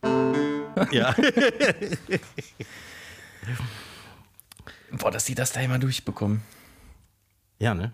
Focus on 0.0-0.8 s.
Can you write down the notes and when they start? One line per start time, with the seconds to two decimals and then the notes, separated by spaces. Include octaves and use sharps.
0.03 C3 A3
0.33 D3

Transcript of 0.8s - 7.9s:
Ja. Boah, dass die das da immer durchbekommen. Ja, ne?